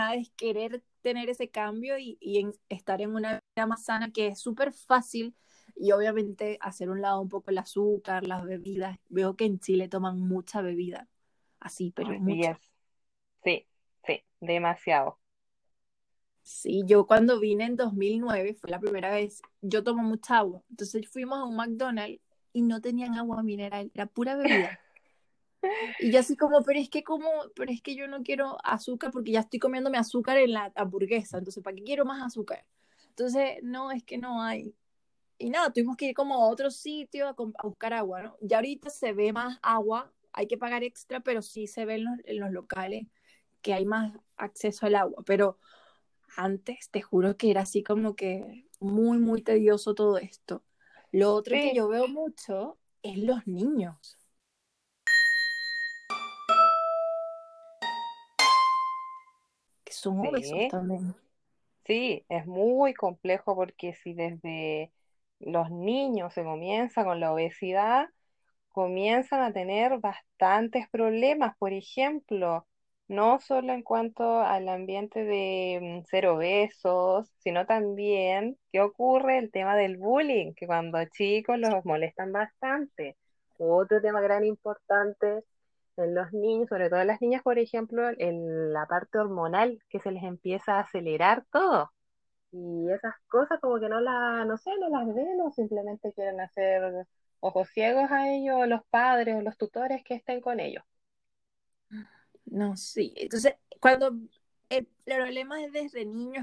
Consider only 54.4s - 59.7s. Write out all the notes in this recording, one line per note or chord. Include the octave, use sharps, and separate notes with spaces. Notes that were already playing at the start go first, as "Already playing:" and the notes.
A#6
D6
E5
A#5
C6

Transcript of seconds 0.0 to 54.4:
nada es querer tener ese cambio y, y estar en una vida más sana que es súper fácil y obviamente hacer un lado un poco el azúcar, las bebidas. Veo que en Chile toman mucha bebida, así, pero mucha. Sí, sí, demasiado. Sí, yo cuando vine en 2009, fue la primera vez, yo tomo mucha agua. Entonces fuimos a un McDonald's y no tenían agua mineral, era pura bebida. Y yo así como, pero es que como, pero es que yo no quiero azúcar porque ya estoy comiéndome azúcar en la hamburguesa, entonces ¿para qué quiero más azúcar? Entonces, no, es que no hay. Y nada, tuvimos que ir como a otro sitio a, buscar agua, ¿no? Ya ahorita se ve más agua, hay que pagar extra, pero sí se ve en los, en los locales que hay más acceso al agua, pero antes te juro que era así como que muy, muy tedioso todo esto. Lo otro que yo veo mucho es los niños,